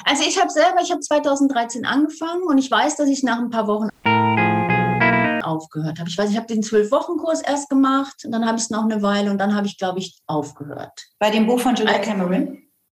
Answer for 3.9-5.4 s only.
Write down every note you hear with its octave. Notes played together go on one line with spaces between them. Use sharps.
A2 A#4
F3 G#4
B1 G#4
A#3 E4
E4
D#4